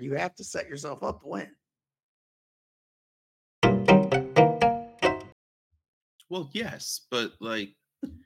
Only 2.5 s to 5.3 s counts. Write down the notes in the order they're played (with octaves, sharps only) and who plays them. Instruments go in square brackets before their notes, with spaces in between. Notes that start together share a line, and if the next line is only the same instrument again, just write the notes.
[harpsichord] B1 G2 A#2 F4 E5
D#3 F#3 G3 C4 D#4
C3 F#5
D#3 E3 A#3
A#3 G#5
D#4 F#4 C5 E5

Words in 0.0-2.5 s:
You have to set yourself up to win.